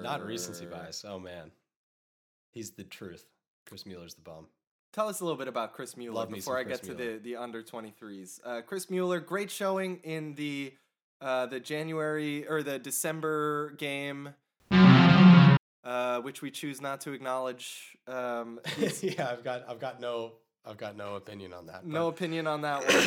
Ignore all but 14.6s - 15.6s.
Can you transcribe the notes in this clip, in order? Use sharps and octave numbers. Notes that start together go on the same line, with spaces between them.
F#2
C3
F3
F3
F#3
F3
C#3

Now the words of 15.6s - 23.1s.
uh, which we choose not to acknowledge. Um, yeah, I've got I've got no I've got no opinion on that. No opinion on that one.